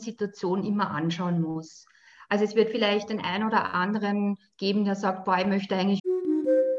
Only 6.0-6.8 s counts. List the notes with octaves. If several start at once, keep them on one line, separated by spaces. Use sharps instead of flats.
F#4
D#4
C5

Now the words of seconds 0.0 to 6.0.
Situation immer anschauen muss. Also es wird vielleicht den einen oder anderen geben, der sagt, boah, ich möchte eigentlich